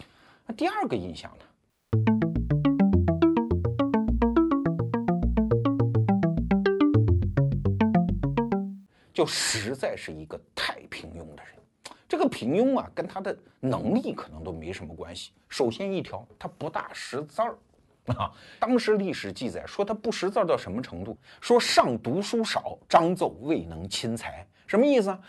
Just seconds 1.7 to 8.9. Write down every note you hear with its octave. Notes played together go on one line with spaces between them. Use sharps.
A2
A3
E3
A#1
D3
C#4
G3
F2
E3
E4
A#3
F2
A#2
C#4
A3
A#1
A#3
E4
C#4
E3
A#2
A#3
F3
A#1
A3
A#2
C#4
A#2
A2
G3
E3
A#1
G3
G4
D4
A2
F2
G1
C#3
G1
G2
A3
F3
G1
C#3
A#3
G3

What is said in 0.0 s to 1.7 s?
那第二个印象呢，